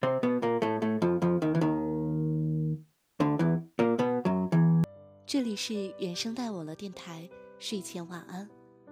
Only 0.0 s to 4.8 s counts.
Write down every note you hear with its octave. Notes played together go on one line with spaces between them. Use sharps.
C3 C4
B2 B3
A#2 A#3
A2 A3
A2 A3
F2 F3
F2 F3
D#2 D#3
E3
D#2 D#3
D2 D3
E2 E3
A#2 A#3
B2 B3
F#2 F#3
E2 E3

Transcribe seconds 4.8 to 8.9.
这里是原声带网络电台，睡前晚安。